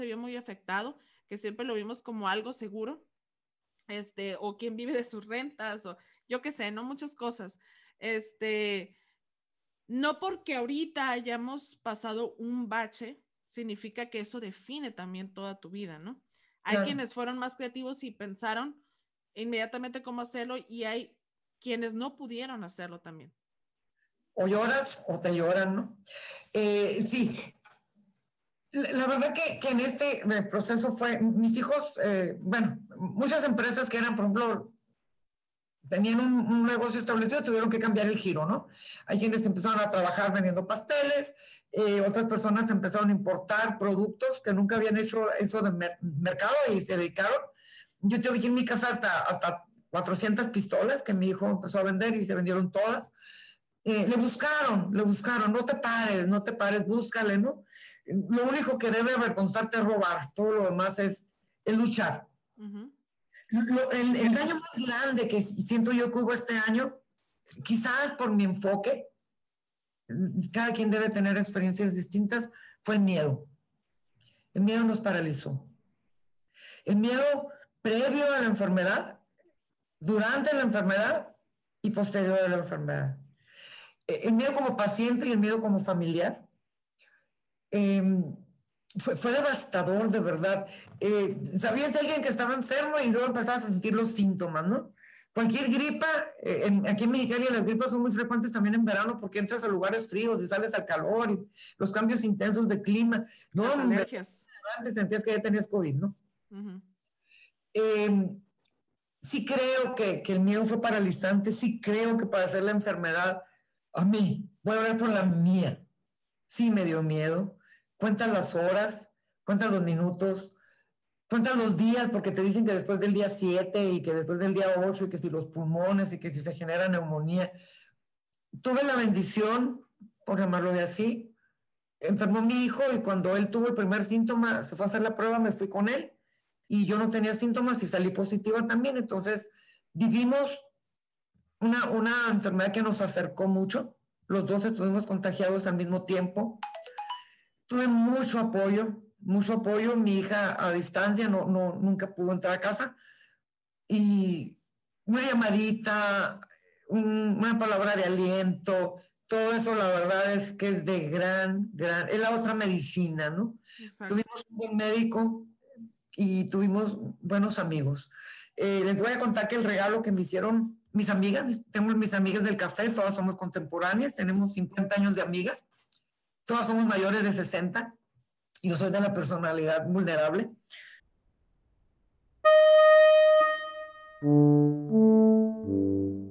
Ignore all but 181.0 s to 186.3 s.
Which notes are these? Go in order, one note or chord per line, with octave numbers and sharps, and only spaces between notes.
D#5
D3
A3
G2